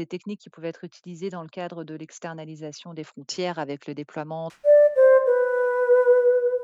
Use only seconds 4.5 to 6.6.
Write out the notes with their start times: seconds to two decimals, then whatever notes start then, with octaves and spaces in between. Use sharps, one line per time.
4.65 D5
4.96 C5
5.26 B4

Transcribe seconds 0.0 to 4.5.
les techniques qui pouvaient être utilisées dans le cadre de l'externalisation des frontières avec le déploiement